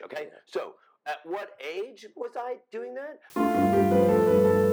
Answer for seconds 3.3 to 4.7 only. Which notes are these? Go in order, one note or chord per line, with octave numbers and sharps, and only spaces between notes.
A3 F4
G2 F4
G2 G4
F3 B4
A3 A4
G2 B4
G2 A4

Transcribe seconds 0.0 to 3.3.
Okay. Yeah. So at what age was I doing that?